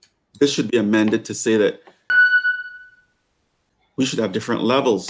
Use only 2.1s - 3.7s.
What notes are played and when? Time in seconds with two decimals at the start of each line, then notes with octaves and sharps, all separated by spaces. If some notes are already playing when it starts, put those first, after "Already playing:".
Already playing: F#6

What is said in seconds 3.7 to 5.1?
we should have different levels.